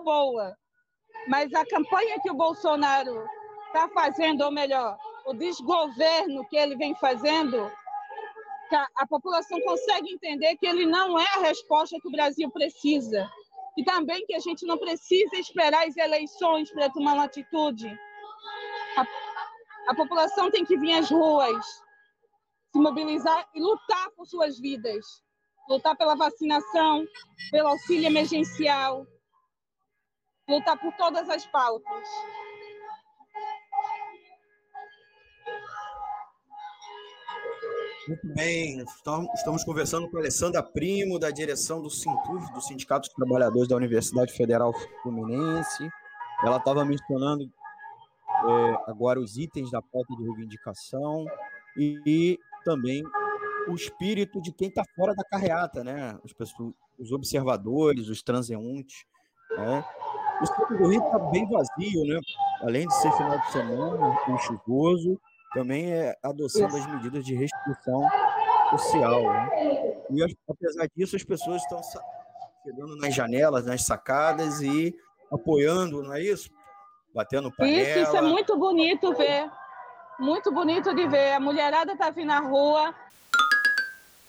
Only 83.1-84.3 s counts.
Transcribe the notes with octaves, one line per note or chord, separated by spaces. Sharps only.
F6
D#6
G#6
G#6
G6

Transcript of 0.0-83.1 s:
boa. Mas a campanha que o Bolsonaro está fazendo, ou melhor, o desgoverno que ele vem fazendo, a população consegue entender que ele não é a resposta que o Brasil precisa. E também que a gente não precisa esperar as eleições para tomar uma atitude. A, a população tem que vir às ruas, se mobilizar e lutar por suas vidas lutar pela vacinação, pelo auxílio emergencial, lutar por todas as pautas. Muito bem, estamos conversando com a Alessandra Primo, da direção do Sintuf, do Sindicato dos Trabalhadores da Universidade Federal Fluminense. Ela estava mencionando é, agora os itens da pauta de reivindicação e, e também o espírito de quem está fora da carreata, né? Os, pessoas, os observadores, os transeuntes. Né? O centro do Rio está bem vazio, né? Além de ser final de semana, um chuvoso, também é adoção das medidas de restrição social. Né? E apesar disso, as pessoas estão chegando nas janelas, nas sacadas e apoiando, não é isso? Batendo panela. Isso, isso é muito bonito ver. Muito bonito de ver. A mulherada tá vindo na rua,